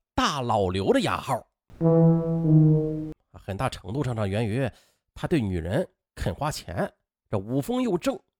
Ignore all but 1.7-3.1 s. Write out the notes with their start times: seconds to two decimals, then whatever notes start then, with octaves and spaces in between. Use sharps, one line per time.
1.82 E3
2.44 D#3